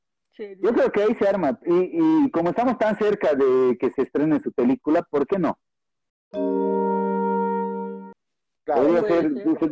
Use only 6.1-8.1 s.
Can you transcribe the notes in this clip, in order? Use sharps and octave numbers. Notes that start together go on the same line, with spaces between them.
G3 C#4 G4 A#4 D#5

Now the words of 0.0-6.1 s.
sería- Yo creo que ahí se arma. Y, y como estamos tan cerca de que se estrene su película, ¿por qué no?